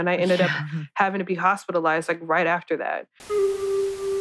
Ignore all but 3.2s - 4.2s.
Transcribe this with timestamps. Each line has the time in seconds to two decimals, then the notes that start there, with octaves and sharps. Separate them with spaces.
3.29 G#4
3.38 G4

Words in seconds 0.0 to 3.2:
And I ended up having to be hospitalized like right after that.